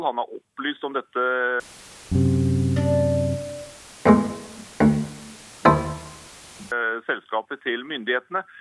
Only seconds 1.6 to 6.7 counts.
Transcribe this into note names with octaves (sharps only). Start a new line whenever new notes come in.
F#2 C3
D4
E2 A2 G#3
D2
D#2 E4 C5 E5 A5 D#6